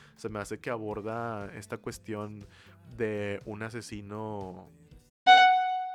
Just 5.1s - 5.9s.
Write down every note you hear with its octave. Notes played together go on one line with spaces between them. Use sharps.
F#5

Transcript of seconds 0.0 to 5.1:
se me hace que aborda esta cuestión de un asesino